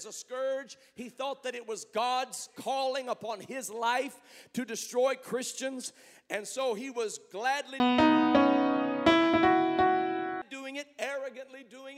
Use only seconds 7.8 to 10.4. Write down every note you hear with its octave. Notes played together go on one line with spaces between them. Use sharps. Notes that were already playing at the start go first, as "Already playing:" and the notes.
Already playing: B3
D#4
C#4
E4
E4
F#4
F#4